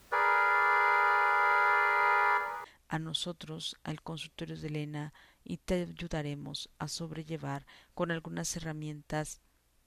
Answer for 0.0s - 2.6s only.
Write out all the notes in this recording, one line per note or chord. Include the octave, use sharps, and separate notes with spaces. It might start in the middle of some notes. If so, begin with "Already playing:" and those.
G#4 A#4 B4 D5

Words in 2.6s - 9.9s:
a nosotros, al consultorio de Elena, y te ayudaremos a sobrellevar con algunas herramientas